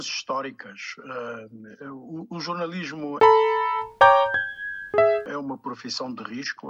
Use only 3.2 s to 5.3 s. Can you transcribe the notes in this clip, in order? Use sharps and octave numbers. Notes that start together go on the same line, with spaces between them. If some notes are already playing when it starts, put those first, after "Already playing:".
A4 A#5 B5
C#5 G5 A#5 D6 G6
G#6
G#4 E5